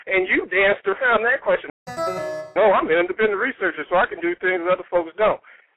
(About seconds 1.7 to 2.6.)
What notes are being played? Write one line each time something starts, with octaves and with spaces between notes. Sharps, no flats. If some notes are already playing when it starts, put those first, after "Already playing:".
B3
E4
F#3
D#3